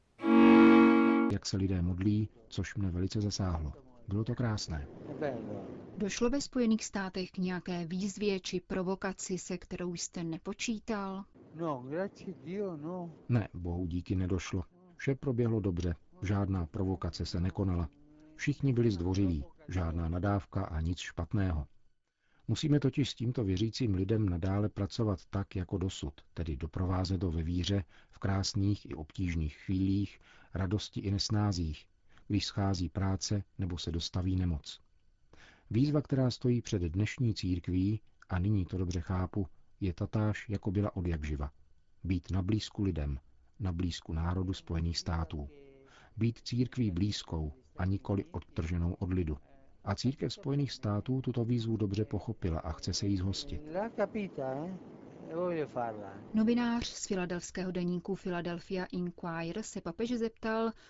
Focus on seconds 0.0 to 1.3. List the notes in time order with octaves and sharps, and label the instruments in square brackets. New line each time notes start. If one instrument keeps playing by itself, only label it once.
[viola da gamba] A#3 C#4 E4